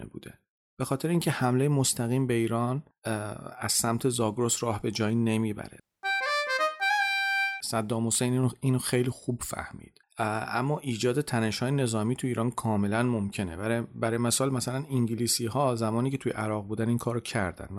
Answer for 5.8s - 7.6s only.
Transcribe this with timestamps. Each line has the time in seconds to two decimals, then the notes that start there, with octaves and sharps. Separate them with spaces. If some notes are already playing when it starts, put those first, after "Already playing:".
6.04 G5
6.21 C5
6.26 D5
6.48 C5
6.59 D#5
6.81 G5
6.90 G#5
7.01 G5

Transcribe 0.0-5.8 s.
بوده. به خاطر اینکه حمله مستقیم به ایران از سمت زاگرس راه به جایی نمی‌بره.